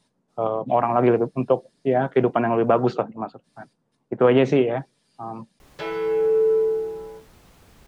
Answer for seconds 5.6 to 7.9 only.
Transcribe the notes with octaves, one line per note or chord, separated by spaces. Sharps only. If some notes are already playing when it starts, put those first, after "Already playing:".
E3 F#3 A4 E5